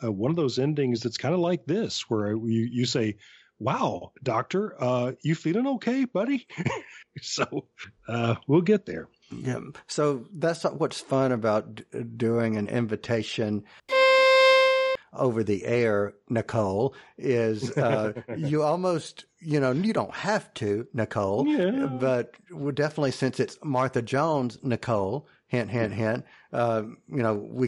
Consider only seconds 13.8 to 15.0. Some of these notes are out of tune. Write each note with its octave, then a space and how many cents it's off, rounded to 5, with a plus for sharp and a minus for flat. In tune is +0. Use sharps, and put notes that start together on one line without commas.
C5 +10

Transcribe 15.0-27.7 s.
over the air, Nicole, is, uh, you almost, you know, you don't have to, Nicole, Yeah. but we definitely since it's Martha Jones, Nicole, hint, hint, hint, uh, you know, we